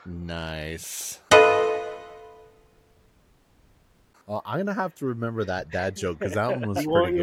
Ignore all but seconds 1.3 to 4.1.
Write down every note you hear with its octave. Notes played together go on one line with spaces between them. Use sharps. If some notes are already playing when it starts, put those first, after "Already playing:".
F4 A4 B4 D#5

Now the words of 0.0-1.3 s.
Nice.